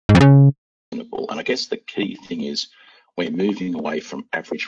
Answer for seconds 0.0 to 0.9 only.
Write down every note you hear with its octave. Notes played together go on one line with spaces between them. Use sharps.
G#2
F2
C#3